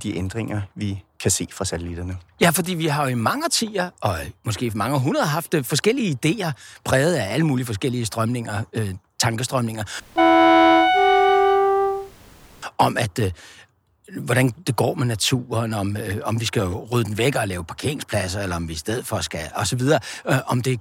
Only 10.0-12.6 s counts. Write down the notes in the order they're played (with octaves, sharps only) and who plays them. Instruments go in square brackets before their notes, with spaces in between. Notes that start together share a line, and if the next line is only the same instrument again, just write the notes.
[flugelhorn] E4 [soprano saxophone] F#5
[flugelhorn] G4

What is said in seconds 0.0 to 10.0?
de ændringer, vi kan se fra satellitterne. Ja, fordi vi har jo i mange årtier, og måske i mange hundrede, haft øh, forskellige idéer, præget af alle mulige forskellige strømninger, øh, tankestrømninger,